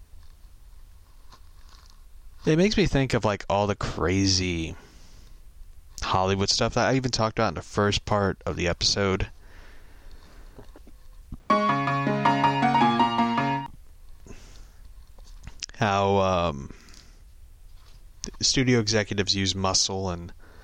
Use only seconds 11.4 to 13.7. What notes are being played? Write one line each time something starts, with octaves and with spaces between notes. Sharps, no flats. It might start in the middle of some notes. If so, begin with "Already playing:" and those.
G#3 C#6
C#3
C#3
G#3
C#3 A#5
C#3 A#5
A#3 F#5
A#5
A#2 G#5
A#2 A#5
A#3 A#5
C#3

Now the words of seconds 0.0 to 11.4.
It makes me think of like all the crazy Hollywood stuff that I even talked about in the first part of the episode.